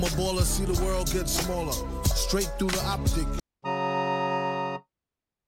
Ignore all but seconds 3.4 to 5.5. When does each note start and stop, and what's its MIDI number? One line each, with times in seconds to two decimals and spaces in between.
3.65 4.76 49
3.65 4.76 54
3.65 4.76 82
3.65 4.76 87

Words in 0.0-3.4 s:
a baller, see the world get smaller. Straight through the optic,